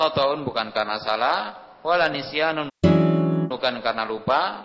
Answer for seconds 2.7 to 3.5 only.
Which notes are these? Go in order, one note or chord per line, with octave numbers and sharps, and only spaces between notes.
E3 F#3 G#3 C#4 D4 E4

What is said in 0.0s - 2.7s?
khata'un bukan karena salah. Wala nisyanun